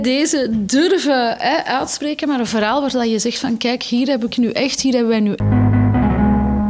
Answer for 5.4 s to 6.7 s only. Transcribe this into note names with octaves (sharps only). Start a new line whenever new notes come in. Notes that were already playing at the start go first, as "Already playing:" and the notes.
Already playing: G#1 G#2
B3
B3
C#2 B2 B3
G#3
F#3
G#3